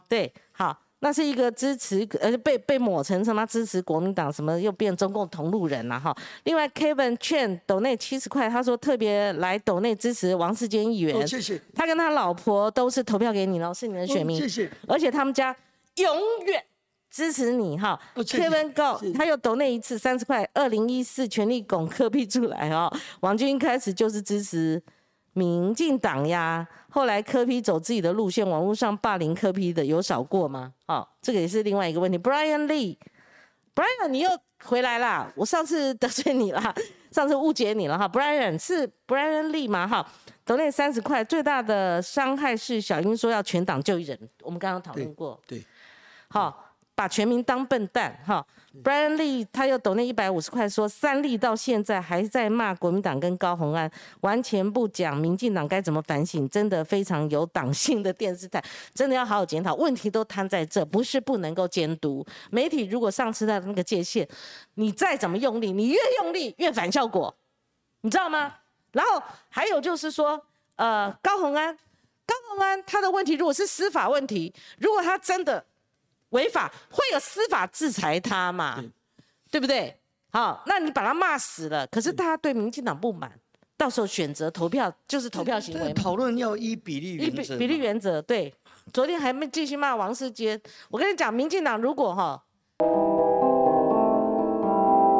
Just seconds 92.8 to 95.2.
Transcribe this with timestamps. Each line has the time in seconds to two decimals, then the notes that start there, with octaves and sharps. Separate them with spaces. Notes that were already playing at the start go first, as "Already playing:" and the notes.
Already playing: E3 D#4
92.93 G3
93.18 E3
93.41 C4
93.66 D#3
93.90 A3
94.14 D#3
94.38 E4
94.63 G3
94.87 C4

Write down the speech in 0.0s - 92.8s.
对，好，那是一个支持，呃，被被抹成什么支持国民党，什么又变中共同路人了哈。另外，Kevin 劝斗内七十块，他说特别来斗内支持王世坚议员，哦，谢谢，他跟他老婆都是投票给你了，是你的选民，哦谢谢。而且他们家永远支持你哈。Kevin Go 他又斗内一次三十块，二零一四全力拱科批出来哦。王军一开始就是支持民进党呀，后来柯批走自己的路线，网络上霸凌柯批的有少过吗？哦，这个也是另外一个问题。Brian Lee，Brian 你又 回来啦，我上次得罪你啦，上次误解你了哈。Brian 是 Brian Lee 吗？哈，得那三十块，最大的伤害是小英说要全党就一人，我们刚刚讨论过。对，好，把全民当笨蛋哈。Brian Lee 他又抖那一百五十块，说三立到现在还在骂国民党跟高虹安，完全不讲民进党该怎么反省，真的非常有党性的电视台，真的要好好检讨。问题都摊在这，不是不能够监督媒体。如果丧失了那个界限，你再怎么用力，你越用力越反效果，你知道吗？然后还有就是说，呃，高虹安，高虹安他的问题如果是司法问题，如果他真的违法，会有司法制裁他嘛？对不对？好，那你把他骂死了，可是大家对民进党不满，到时候选择投票就是投票行为嘛。讨论要依比例一原则嘛，比比例原则，对。昨天还没继续骂王世坚，我跟你讲，民进党如果哈